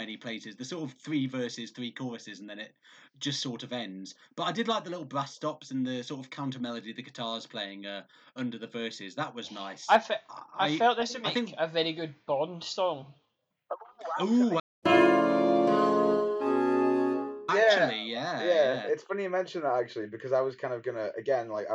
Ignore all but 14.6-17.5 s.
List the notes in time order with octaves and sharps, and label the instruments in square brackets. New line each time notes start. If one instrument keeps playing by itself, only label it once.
[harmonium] C#3 F3 A3 [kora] E4 [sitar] F4 [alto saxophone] D5
[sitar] G#3
[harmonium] B2 G#4 A5 [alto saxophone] C#4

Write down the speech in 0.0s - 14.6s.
many places. There's sort of three verses, three choruses, and then it just sort of ends. But I did like the little brass stops and the sort of counter melody the guitars playing uh, under the verses. That was nice. I, fe- I, I- felt this would I make think- a very good Bond song. Oh, Yeah.